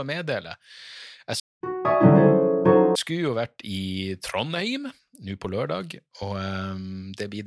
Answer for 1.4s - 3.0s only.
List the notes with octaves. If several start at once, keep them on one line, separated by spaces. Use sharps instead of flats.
F#4
D5 E5 G#5 C#6 D#6 F6
D3 F#3 G3 C#4 E4
C#4 E4 G#4 A4 C5
F#3 D#4 F4 A4 C5 C#5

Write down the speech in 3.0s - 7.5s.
skulle jo vært i Trondheim nå på lørdag, og eh, det blir